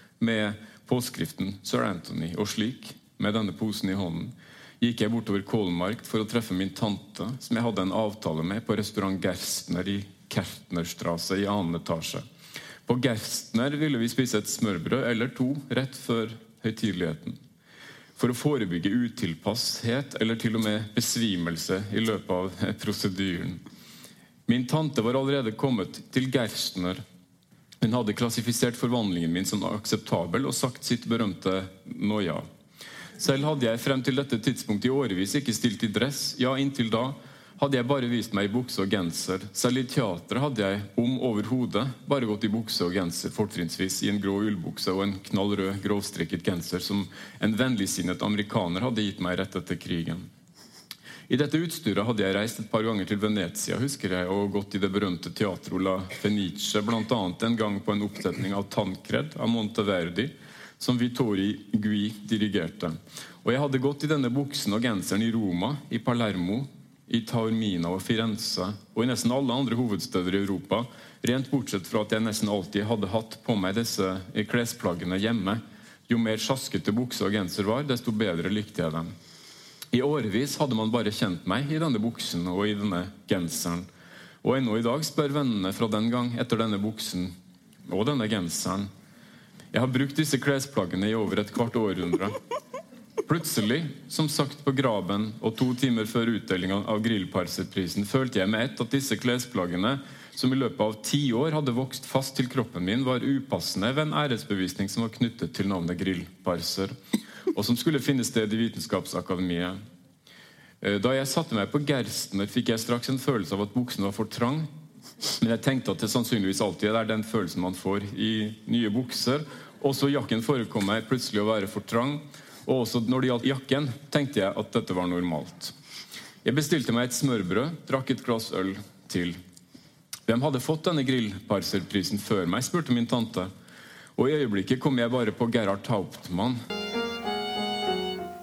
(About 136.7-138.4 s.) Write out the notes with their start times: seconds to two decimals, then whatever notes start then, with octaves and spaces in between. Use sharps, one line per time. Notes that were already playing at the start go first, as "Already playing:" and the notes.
Already playing: F#3 G#3 F#4 G#4 A#4 F5
136.93 A#3 A#4
137.24 G#3 G#4 F#5
137.56 G#3 G#4
137.82 G#4
137.87 F#3 F#4
138.18 F4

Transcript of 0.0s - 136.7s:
med påskriften Sir Anthony, og slik, med denne posen i hånden, gikk jeg bortover Kolmark for å treffe min tante, som jeg hadde en avtale med på restaurant Gerstner i Kertnerstrasse i annen etasje. På Gerstner ville vi spise et smørbrød eller to rett før høytideligheten. For å forebygge utilpasshet eller til og med besvimelse i løpet av prosedyren. Min tante var allerede kommet til Gerstner. Hun hadde klassifisert forvandlingen min som akseptabel og sagt sitt berømte «noja». Selv hadde jeg frem til dette tidspunktet i årevis ikke stilt i dress. Ja, inntil da hadde jeg bare vist meg i bukse og genser. Selv i teatret hadde jeg om overhodet bare gått i bukse og genser, fortrinnsvis i en grå ullbukse og en knallrød grovstrikket genser som en vennligsinnet amerikaner hadde gitt meg rett etter krigen. I dette utstyret hadde jeg reist et par ganger til Venezia husker jeg, og gått i det berømte Teatro la Fenice, bl.a. en gang på en oppsetning av Tancred av Monteverdi, som Vittori Gui dirigerte. Og Jeg hadde gått i denne buksen og genseren i Roma, i Palermo, i Taormina og Firenze og i nesten alle andre hovedsteder i Europa, rent bortsett fra at jeg nesten alltid hadde hatt på meg disse klesplaggene hjemme. Jo mer sjaskete bukse og genser var, desto bedre likte jeg dem. I årevis hadde man bare kjent meg i denne buksen og i denne genseren. Og ennå i dag spør vennene fra den gang etter denne buksen og denne genseren. Jeg har brukt disse klesplaggene i over et kvart århundre. Plutselig, som sagt på Graben og to timer før utdelinga av Grillparserprisen, følte jeg med ett at disse klesplaggene, som i løpet av ti år hadde vokst fast til kroppen min, var upassende ved en æresbevisning som var knyttet til navnet Grillparser, og som skulle finne sted i Vitenskapsakademiet. Eh, da jeg satte meg på Gerstner, fikk jeg straks en følelse av at buksen var for trang. Men jeg tenkte at det sannsynligvis alltid er den følelsen man får i nye bukser. Også jakken forekom meg plutselig å være for trang. Og også når det gjaldt jakken, tenkte jeg at dette var normalt. Jeg bestilte meg et smørbrød, drakk et glass øl til. Hvem hadde fått denne grillparserprisen før meg, spurte min tante. Og I øyeblikket kom jeg bare på Gerhard Hauptmann.